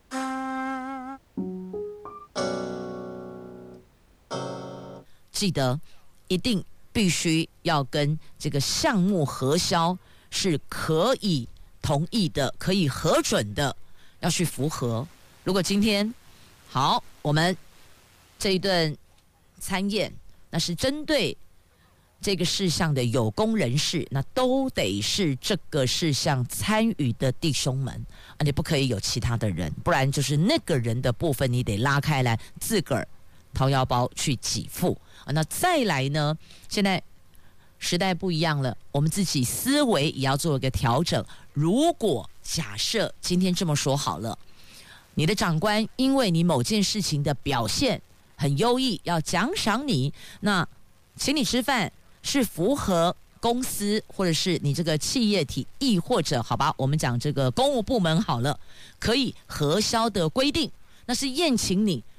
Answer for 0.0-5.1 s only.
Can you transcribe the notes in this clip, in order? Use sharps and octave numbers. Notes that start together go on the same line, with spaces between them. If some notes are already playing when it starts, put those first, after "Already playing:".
C4
F#3
G#4
D6
B1 F#2 G3 F#4 C#5 D5
A1 C3 F#3 C5